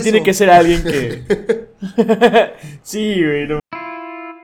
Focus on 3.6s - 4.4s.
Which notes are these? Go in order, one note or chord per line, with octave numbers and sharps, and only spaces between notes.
E4 F4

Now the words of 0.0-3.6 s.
eso? tiene que ser alguien que. sí, güey, no